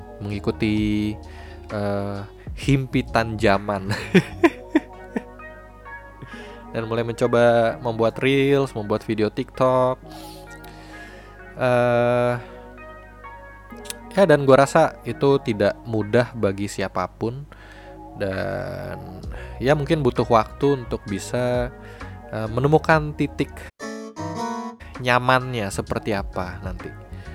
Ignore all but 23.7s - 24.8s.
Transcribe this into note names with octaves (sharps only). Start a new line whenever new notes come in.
A3 C#4 A4 D5
G2 E3 D#4
A3 A#3 F#4 A#4 B4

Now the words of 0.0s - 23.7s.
Mengikuti uh, himpitan zaman. Dan mulai mencoba membuat reels membuat video TikTok. Uh, ya dan gue rasa itu tidak mudah bagi siapa pun. Dan ya mungkin butuh waktu untuk bisa uh, menemukan titik